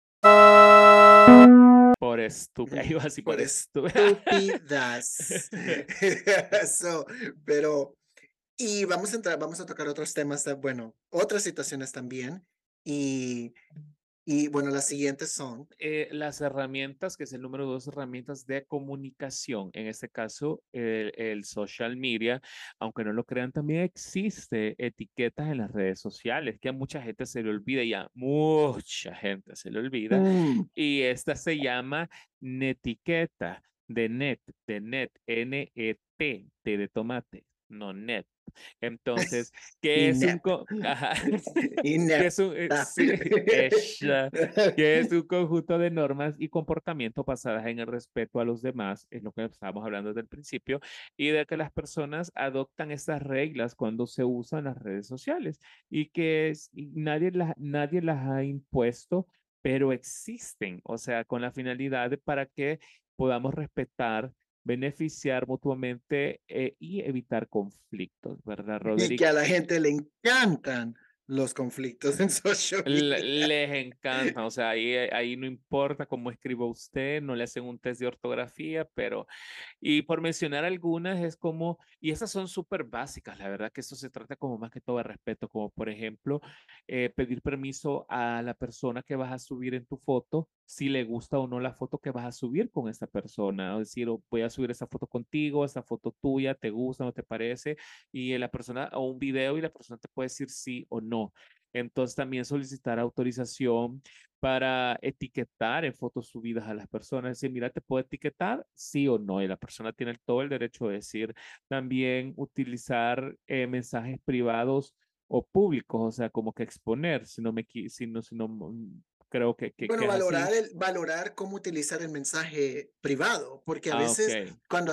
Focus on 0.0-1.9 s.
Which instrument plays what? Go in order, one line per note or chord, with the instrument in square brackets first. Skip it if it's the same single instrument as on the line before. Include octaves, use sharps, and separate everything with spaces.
[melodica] G#3 E5 E6
[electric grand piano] B3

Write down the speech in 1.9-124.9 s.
por estúpida. Iba así por, por estúpidas. so, pero. Y vamos a entrar, vamos a tocar otros temas, bueno, otras situaciones también. Y y bueno, las siguientes son. Eh, las herramientas, que es el número dos, herramientas de comunicación. En este caso, el, social media, aunque no lo crean, también existe etiquetas en las redes sociales, que a mucha gente se le olvida, y a mucha gente se le olvida. Mm. Y esta se llama netiqueta de net, de net, N-E-T, T de tomate, no net. Entonces, ¿qué es, un es un conjunto de normas y comportamiento basadas en el respeto a los demás? Es lo que estábamos hablando desde el principio, y de que las personas adoptan estas reglas cuando se usan las redes sociales y que nadie, las, nadie las ha impuesto pero existen, o sea, con la finalidad de para que podamos respetar beneficiar mutuamente eh, y evitar conflictos, ¿verdad, Roderick? Y que a la gente le encantan los conflictos en social media. Les encanta, o sea, ahí, ahí no importa cómo escriba usted, no le hacen un test de ortografía, pero, y por mencionar algunas, es como, y esas son súper básicas, la verdad que eso se trata como más que todo de respeto, como por ejemplo, eh, pedir permiso a la persona que vas a subir en tu foto, si le gusta o no la foto que vas a subir con esa persona, o decir, oh, voy a subir esa foto contigo, esa foto tuya, te gusta, no te parece, y la persona, o un video y la persona te puede decir sí o no entonces también solicitar autorización para etiquetar en fotos subidas a las personas. Decir, mira, te puedo etiquetar, sí o no. Y la persona tiene todo el derecho de decir. También utilizar eh, mensajes privados o públicos, o sea, como que exponer, si no me, si no, si no mm, creo que... que bueno, valorar, el, valorar cómo utilizar el mensaje privado, porque a ah, veces cuando